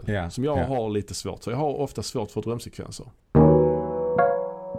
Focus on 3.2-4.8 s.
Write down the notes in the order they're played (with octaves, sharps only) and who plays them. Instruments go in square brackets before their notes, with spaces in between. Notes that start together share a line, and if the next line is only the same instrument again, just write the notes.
[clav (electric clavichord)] D#2 D#3 C#4 [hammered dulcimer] E3 F#3 B4
[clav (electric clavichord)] C#5 F5